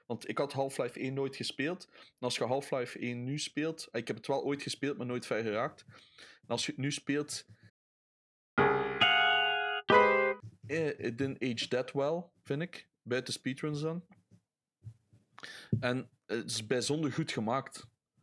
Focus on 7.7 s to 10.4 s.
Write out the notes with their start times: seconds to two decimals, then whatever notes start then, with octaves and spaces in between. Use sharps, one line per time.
8.58 C2 C#3
9.01 G#4 F5 F#5
9.90 G#3 G4 B4 C5 B5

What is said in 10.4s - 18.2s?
Eh, it didn't age that well, vind ik. Buiten speedruns dan. En het is bijzonder goed gemaakt.